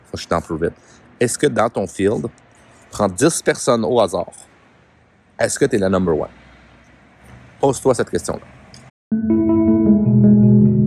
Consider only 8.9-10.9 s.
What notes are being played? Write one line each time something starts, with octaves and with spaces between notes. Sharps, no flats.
A3
E4
E4
A3
G#3
B2
G#3
B2
D3